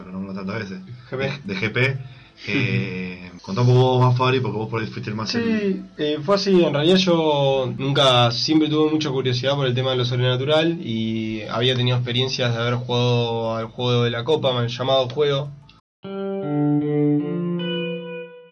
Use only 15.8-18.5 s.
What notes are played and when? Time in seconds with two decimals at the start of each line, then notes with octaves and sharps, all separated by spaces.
16.04 G3
16.43 D3
16.81 D3
17.20 F3
17.59 B4